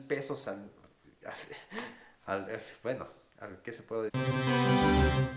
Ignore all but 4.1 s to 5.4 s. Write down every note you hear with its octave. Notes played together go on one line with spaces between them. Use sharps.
C3
C3
B3
G3
D2
C3